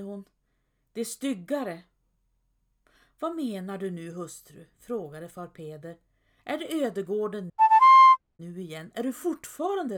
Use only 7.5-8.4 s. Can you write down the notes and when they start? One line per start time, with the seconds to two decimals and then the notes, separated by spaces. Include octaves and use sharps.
7.59 A5
7.70 A5
7.81 C6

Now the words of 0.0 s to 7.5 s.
hon. Det är styggare. Vad menar du nu, hustru? frågade far Peder. Är det ödegården